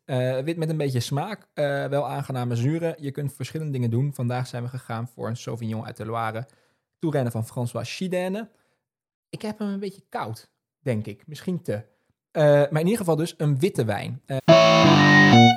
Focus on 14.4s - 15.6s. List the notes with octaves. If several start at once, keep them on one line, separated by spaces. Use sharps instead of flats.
E3 E4 C#5
G2 D3
A#6
A#2 F#5